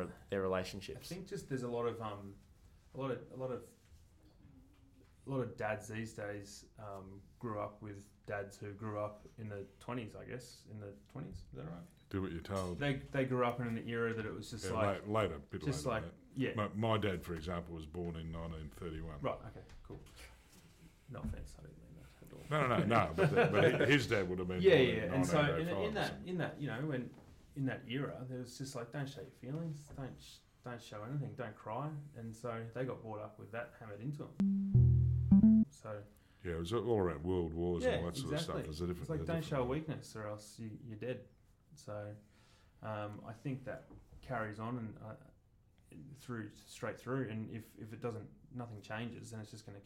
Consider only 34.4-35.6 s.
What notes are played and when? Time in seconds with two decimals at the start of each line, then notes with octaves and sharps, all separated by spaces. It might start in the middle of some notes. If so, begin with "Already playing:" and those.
Already playing: G3
34.74 E2 B2
35.31 G3
35.43 A3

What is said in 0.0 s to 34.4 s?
a, their relationships? I think just there's a lot of um, a lot of a lot of a lot of dads these days um, grew up with dads who grew up in the 20s, I guess, in the 20s. Is that right? Do what you're told. They they grew up in an era that it was just Yeah, like la- later, bit just later like yeah. My, my dad, for example, was born in 1931. Right. Okay. Cool. No offense. I didn't mean that at all. No, no, no, no. But, the, but his dad would have been yeah, born yeah. in And so in, in that in that you know when in that era there was just like don't show your feelings, don't sh- don't show anything, don't cry, and so they got brought up with that hammered into them.